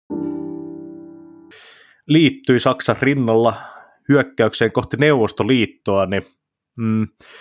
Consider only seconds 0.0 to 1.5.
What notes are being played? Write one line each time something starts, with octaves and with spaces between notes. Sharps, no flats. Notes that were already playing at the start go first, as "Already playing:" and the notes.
E3 G3 D4